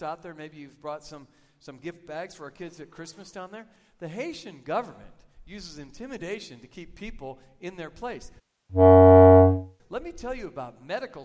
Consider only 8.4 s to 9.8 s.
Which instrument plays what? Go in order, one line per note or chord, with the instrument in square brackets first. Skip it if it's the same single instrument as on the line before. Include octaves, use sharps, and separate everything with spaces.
[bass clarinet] F#2